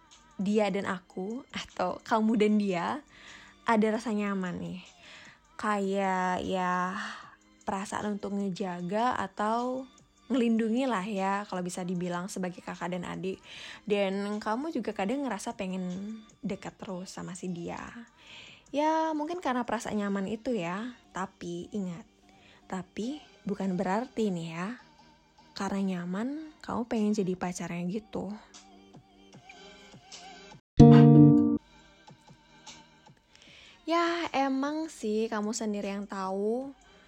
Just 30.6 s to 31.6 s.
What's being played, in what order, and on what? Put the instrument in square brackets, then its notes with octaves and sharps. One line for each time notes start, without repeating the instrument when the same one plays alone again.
[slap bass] D3 [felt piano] A#3
[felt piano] D4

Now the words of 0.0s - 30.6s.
dia dan aku atau kamu dan dia ada rasa nyaman nih kayak ya perasaan untuk ngejaga atau ngelindungi lah ya kalau bisa dibilang sebagai kakak dan adik dan kamu juga kadang ngerasa pengen dekat terus sama si dia ya mungkin karena perasaan nyaman itu ya tapi ingat tapi bukan berarti nih ya, karena nyaman kamu pengen jadi pacarnya gitu.